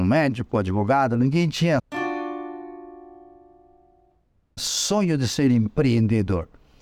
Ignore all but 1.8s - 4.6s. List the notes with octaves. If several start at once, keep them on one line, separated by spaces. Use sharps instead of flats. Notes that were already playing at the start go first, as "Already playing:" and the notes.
D4 F4 F#4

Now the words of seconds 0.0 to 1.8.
médico, um advogado, ninguém tinha